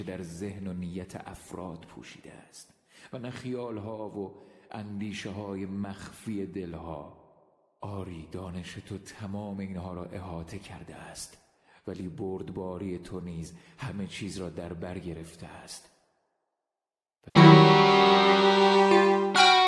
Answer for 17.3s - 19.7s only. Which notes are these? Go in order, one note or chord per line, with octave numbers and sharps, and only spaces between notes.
D#3 F#3 G3 E4 F#4 A#4
F4
F#4 G5 B5 F6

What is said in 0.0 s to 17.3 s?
در ذهن و نیت افراد پوشیده است. و نه خیال ها و اندیشه های مخفی دلها. آری دانش تو تمام اینها را احاطه کرده است ولی بردباری تو نیز همه چیز را در بر گرفته است. و